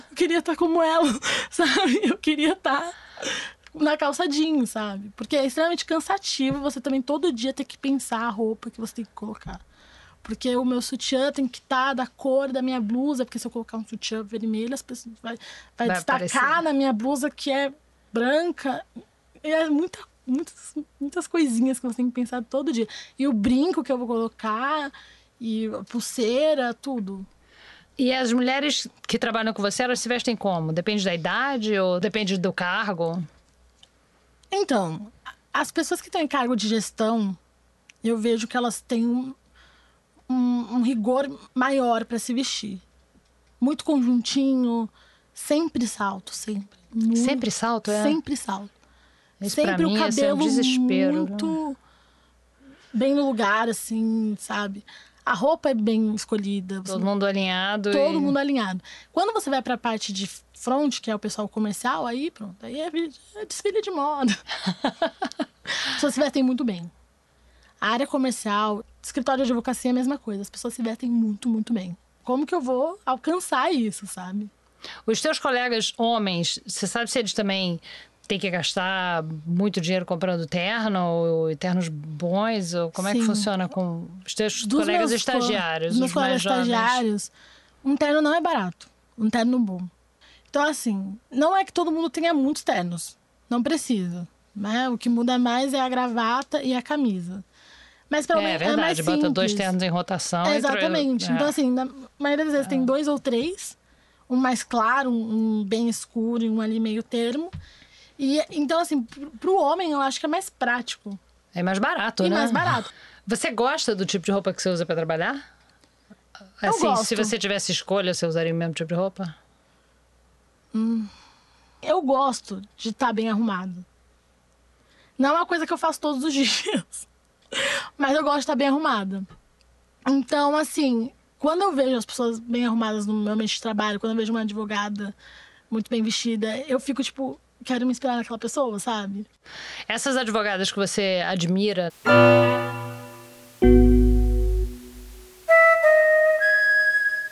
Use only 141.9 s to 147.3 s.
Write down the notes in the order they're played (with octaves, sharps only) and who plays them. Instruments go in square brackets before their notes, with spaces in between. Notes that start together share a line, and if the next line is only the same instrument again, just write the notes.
[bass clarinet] A#2 [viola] B3 [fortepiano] D5 F6
[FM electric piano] G#1 B3 F#4
[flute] E5
D#5
G#6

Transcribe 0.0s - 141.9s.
Eu queria estar tá como ela, sabe? Eu queria estar tá na calça jeans, sabe? Porque é extremamente cansativo você também todo dia ter que pensar a roupa que você tem que colocar. Porque o meu sutiã tem que estar tá da cor da minha blusa, porque se eu colocar um sutiã vermelho, as pessoas vai, vai, vai destacar aparecer. na minha blusa que é branca. É muita, muitas, muitas coisinhas que você tem que pensar todo dia. E o brinco que eu vou colocar, e a pulseira, tudo. E as mulheres que trabalham com você, elas se vestem como? Depende da idade ou depende do cargo? Então, as pessoas que estão em cargo de gestão, eu vejo que elas têm um, um, um rigor maior para se vestir. Muito conjuntinho, sempre salto, sempre. Muito, sempre salto, é? Sempre salto. Esse sempre o cabelo é um desespero, muito né? bem no lugar, assim, sabe? A roupa é bem escolhida. Todo mundo alinhado. Todo e... mundo alinhado. Quando você vai para a parte de front, que é o pessoal comercial, aí pronto, aí é, é desfile de moda. as pessoas se vestem muito bem. A área comercial, escritório de advocacia é a mesma coisa. As pessoas se vestem muito, muito bem. Como que eu vou alcançar isso, sabe? Os teus colegas homens, você sabe se eles também tem que gastar muito dinheiro comprando terno, ou ternos bons, ou como é que Sim. funciona com os teus Dos colegas estagiários, dos meus colegas estagiários, um terno não é barato. Um terno bom. Então, assim, não é que todo mundo tenha muitos ternos. Não precisa. Né? O que muda mais é a gravata e a camisa. Mas pelo É menos é verdade, mais bota dois ternos em rotação. É, exatamente. é. Então, assim, na maioria das vezes tem dois ou três. Um mais claro, um, um bem escuro e um ali meio termo. E, então, assim, pro, homem, eu acho que é mais prático. É mais barato, E né? mais barato. Você gosta do tipo de roupa que você usa pra trabalhar? Eu Assim, gosto. se você tivesse escolha, você usaria o mesmo tipo de roupa? Eu gosto de estar bem arrumado. Não é uma coisa que eu faço todos os dias. Mas eu gosto de estar bem arrumada. Então, assim, quando eu vejo as pessoas bem arrumadas no meu ambiente de trabalho, quando eu vejo uma advogada muito bem vestida, eu fico, tipo, quero me inspirar naquela pessoa, sabe? Essas advogadas que você admira,